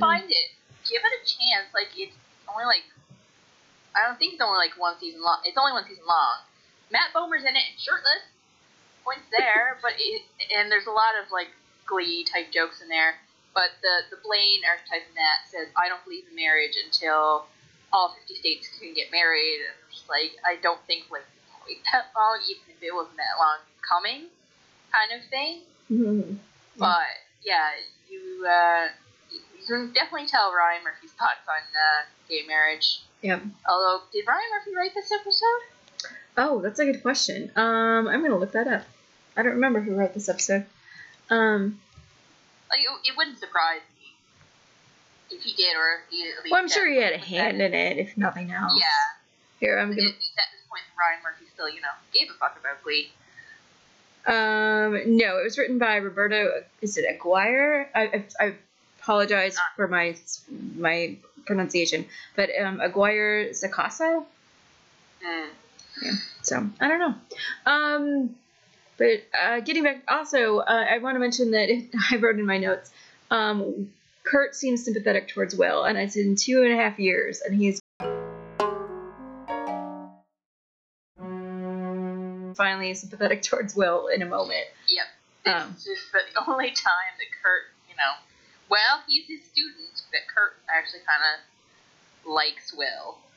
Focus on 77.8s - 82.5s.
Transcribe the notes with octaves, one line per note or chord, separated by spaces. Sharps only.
A1 G#4 B4 F#5
G#3 G4
F#4
C4
D4 A#4 C#5 F5 A#5
F#3 D#5 F5 G#5
F#3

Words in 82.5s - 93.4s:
finally sympathetic towards Will in a moment. Yep. It's Um. just the only time that Kurt, you know, well, he's his student, but Kurt actually kind of likes Will.